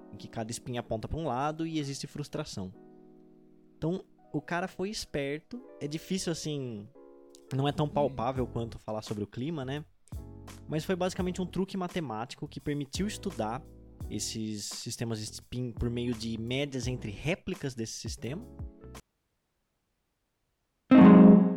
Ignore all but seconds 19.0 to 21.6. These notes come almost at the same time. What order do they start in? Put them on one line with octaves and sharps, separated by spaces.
C4 D#4 A3 F#3 G#3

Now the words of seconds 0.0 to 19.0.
Em que cada spin aponta para um lado e existe frustração. Então, o cara foi esperto. É difícil assim, não é tão palpável quanto falar sobre o clima, né? Mas foi basicamente um truque matemático que permitiu estudar esses sistemas de spin por meio de médias entre réplicas desse sistema.